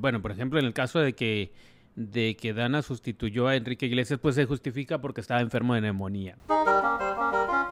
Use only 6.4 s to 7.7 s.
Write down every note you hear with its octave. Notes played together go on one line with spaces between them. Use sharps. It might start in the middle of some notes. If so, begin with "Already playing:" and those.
D#4 G#4
G3 A#4
A#3 C#4
G3 C5
A#3 C#4
G3 A#4
C#4 F4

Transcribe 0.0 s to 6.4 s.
bueno, por ejemplo, en el caso de que, de que Dana sustituyó a Enrique Iglesias, pues se justifica porque estaba enfermo de neumonía.